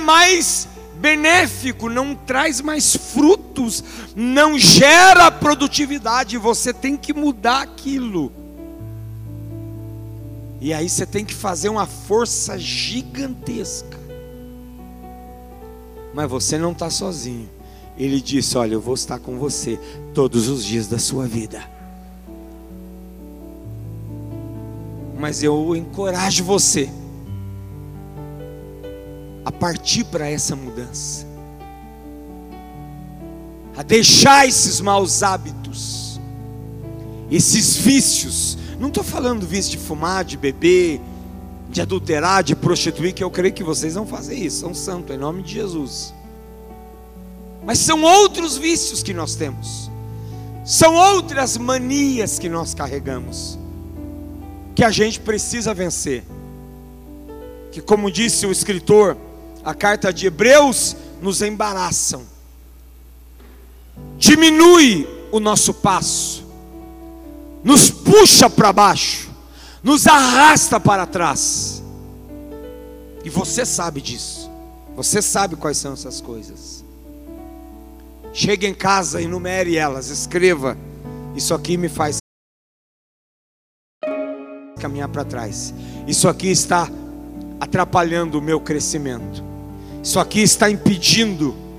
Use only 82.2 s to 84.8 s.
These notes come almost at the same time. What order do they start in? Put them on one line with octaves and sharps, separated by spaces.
D#5 C#4 G#4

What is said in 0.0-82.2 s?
mais benéfico, não traz mais frutos, não gera produtividade, você tem que mudar aquilo. E aí você tem que fazer uma força gigantesca mas você não está sozinho. Ele disse: Olha, eu vou estar com você todos os dias da sua vida. Mas eu encorajo você a partir para essa mudança, a deixar esses maus hábitos, esses vícios. Não estou falando vício de fumar, de beber, de adulterar, de prostituir, que eu creio que vocês não fazem isso, são santos, em nome de Jesus. Mas são outros vícios que nós temos, são outras manias que nós carregamos, que a gente precisa vencer. Que, como disse o escritor, a carta de Hebreus nos embaraçam, diminui o nosso passo, nos puxa para baixo, nos arrasta para trás. E você sabe disso. Você sabe quais são essas coisas. Chegue em casa, enumere elas, escreva. Isso aqui me faz